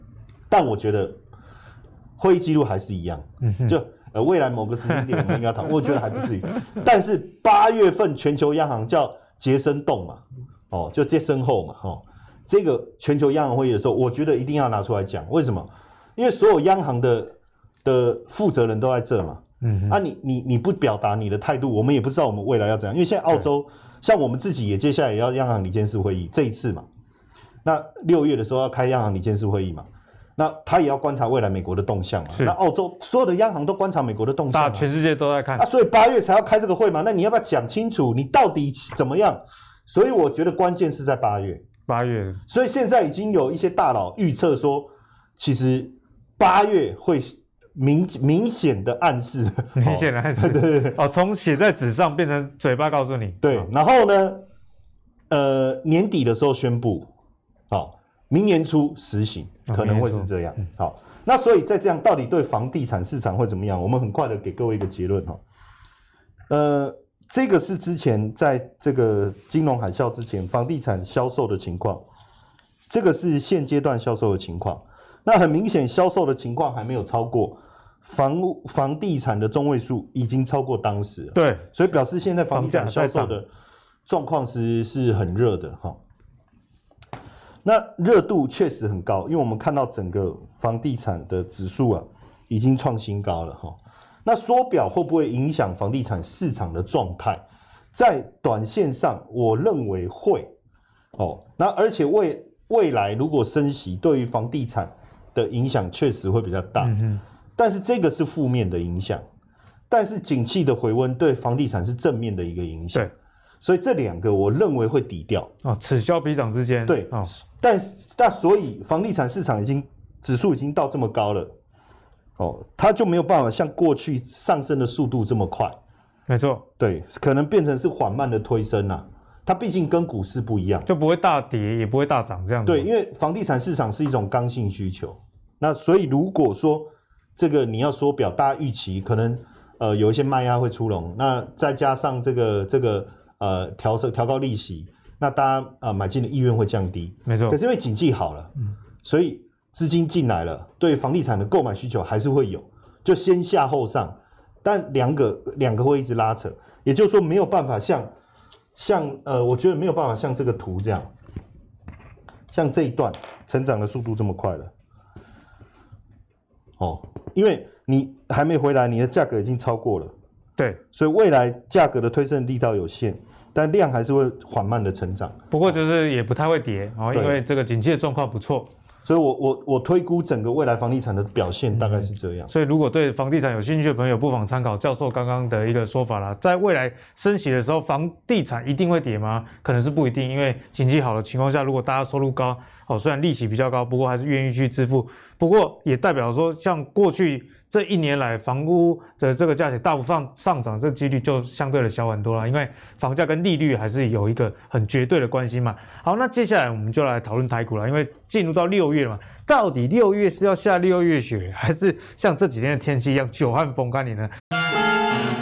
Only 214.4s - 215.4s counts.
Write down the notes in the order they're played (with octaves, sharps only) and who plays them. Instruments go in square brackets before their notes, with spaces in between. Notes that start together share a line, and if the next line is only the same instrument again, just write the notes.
[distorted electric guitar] E3 [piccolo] F5
[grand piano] G#3 A3 G#4 [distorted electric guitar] A4
[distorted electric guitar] B2 A#3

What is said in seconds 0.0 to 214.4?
但我觉得会议记录还是一样，嗯、就呃未来某个时间点我们应该讨论，我觉得还不至于。但是八月份全球央行叫杰森动嘛，哦，就接身后嘛，哦，这个全球央行会议的时候，我觉得一定要拿出来讲，为什么？因为所有央行的的负责人都在这嘛，嗯哼，啊你，你你你不表达你的态度，我们也不知道我们未来要怎样，因为现在澳洲。像我们自己也接下来也要央行理监事会议这一次嘛，那六月的时候要开央行理监事会议嘛，那他也要观察未来美国的动向嘛。是那澳洲所有的央行都观察美国的动向，大全世界都在看啊，所以八月才要开这个会嘛。那你要不要讲清楚你到底怎么样？所以我觉得关键是在八月，八月。所以现在已经有一些大佬预测说，其实八月会。明明显的暗示，明显的暗示， 对对对，哦，从写在纸上变成嘴巴告诉你，对，然后呢，呃，年底的时候宣布，好，明年初实行，可能会是这样，好，那所以在这样到底对房地产市场会怎么样？我们很快的给各位一个结论哈，呃，这个是之前在这个金融海啸之前房地产销售的情况，这个是现阶段销售的情况，那很明显销售的情况还没有超过。房屋房地产的中位数已经超过当时了，对，所以表示现在房地产销售的状况是是很热的哈。那热度确实很高，因为我们看到整个房地产的指数啊，已经创新高了哈。那缩表会不会影响房地产市场的状态？在短线上，我认为会哦。那而且未未来如果升息，对于房地产的影响确实会比较大。嗯但是这个是负面的影响，但是景气的回温对房地产是正面的一个影响。对，所以这两个我认为会抵掉。哦，此消彼长之间。对，哦，但但所以房地产市场已经指数已经到这么高了，哦，它就没有办法像过去上升的速度这么快。没错，对，可能变成是缓慢的推升呐。它毕竟跟股市不一样，就不会大跌，也不会大涨这样。对，因为房地产市场是一种刚性需求，那所以如果说。这个你要缩表，大家预期可能呃有一些卖压会出笼，那再加上这个这个呃调升调高利息，那大家啊、呃、买进的意愿会降低，没错。可是因为景气好了，嗯，所以资金进来了，对房地产的购买需求还是会有，就先下后上，但两个两个会一直拉扯，也就是说没有办法像像呃，我觉得没有办法像这个图这样，像这一段成长的速度这么快了？哦，因为你还没回来，你的价格已经超过了。对，所以未来价格的推升力道有限，但量还是会缓慢的成长。不过就是也不太会跌哦，因为这个景气的状况不错。所以我，我我推估整个未来房地产的表现大概是这样。所以，如果对房地产有兴趣的朋友，不妨参考教授刚刚的一个说法啦。在未来升息的时候，房地产一定会跌吗？可能是不一定，因为经济好的情况下，如果大家收入高，哦，虽然利息比较高，不过还是愿意去支付。不过也代表说，像过去。这一年来，房屋的这个价钱大幅上上涨，这几率就相对的小很多了。因为房价跟利率还是有一个很绝对的关系嘛。好，那接下来我们就来讨论台股了。因为进入到六月了嘛，到底六月是要下六月雪，还是像这几天的天气一样久旱逢甘霖呢？